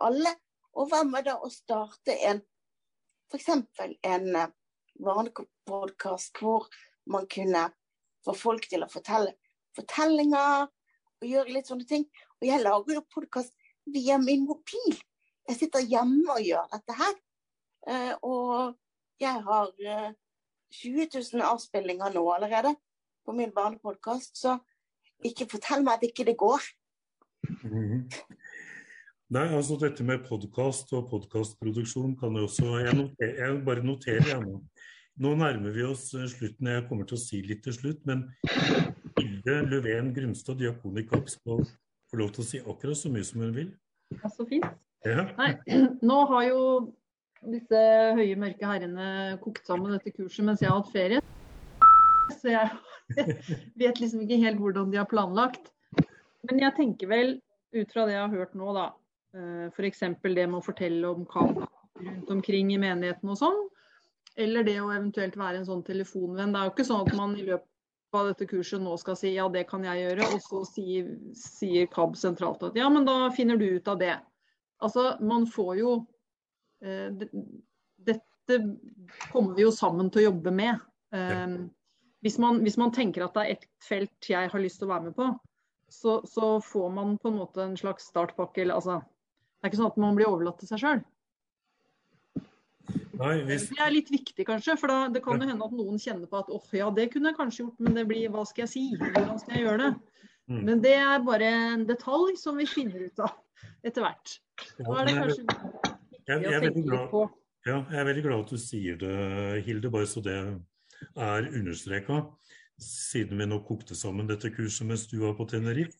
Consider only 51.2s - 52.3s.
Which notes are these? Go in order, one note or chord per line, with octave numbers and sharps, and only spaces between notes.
E6